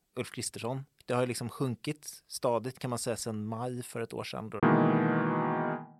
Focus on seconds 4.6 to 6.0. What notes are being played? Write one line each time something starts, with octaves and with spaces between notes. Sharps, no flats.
B2 D#3 E3 G#3 A#3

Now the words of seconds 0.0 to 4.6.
Ulf Kristersson. Det har liksom sjunkit stadigt kan man säga sedan maj för ett år sedan då